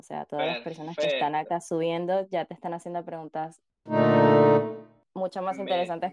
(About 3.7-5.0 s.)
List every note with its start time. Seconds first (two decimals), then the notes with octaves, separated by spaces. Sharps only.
3.88 A#2 D3 A3 D#4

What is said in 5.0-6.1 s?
mucho más Me, interesantes